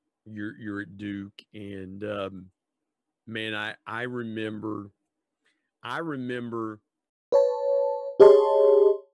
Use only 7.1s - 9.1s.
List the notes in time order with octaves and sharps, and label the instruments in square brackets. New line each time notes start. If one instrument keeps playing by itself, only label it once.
[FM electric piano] B4 C#5 A5
G4 G#4 C#5 D#5 A5 C6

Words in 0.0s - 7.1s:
You're you're at Duke, and um, man, I I remember, I remember